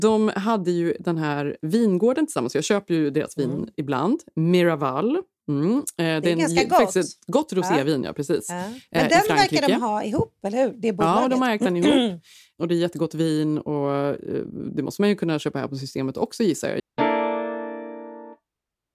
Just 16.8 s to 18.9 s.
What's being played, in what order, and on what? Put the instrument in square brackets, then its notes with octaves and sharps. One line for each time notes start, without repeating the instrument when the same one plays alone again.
[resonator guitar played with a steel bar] A#3 D4 E4 A4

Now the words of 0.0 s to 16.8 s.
de hade ju den här vingården tillsammans. Jag köper ju deras vin ibland. Miraval. Mm. Eh, det är ganska en- gott. faktiskt ett gott rosévin, ja. precis. Ja. Eh, Men i den verkar de ha ihop, eller hur? Det är Ja, de har ägt den ihop. Och det är jättegott vin och eh, det måste man ju kunna köpa här på systemet också gissar jag.